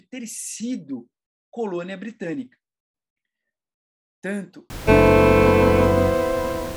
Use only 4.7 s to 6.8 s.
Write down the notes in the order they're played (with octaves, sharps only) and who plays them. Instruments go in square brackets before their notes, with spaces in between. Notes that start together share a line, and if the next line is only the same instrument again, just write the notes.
[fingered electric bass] F#1 D4 [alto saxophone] A3 [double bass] B3 E4 [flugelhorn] C5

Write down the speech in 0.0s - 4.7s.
ter sido colônia britânica. Tanto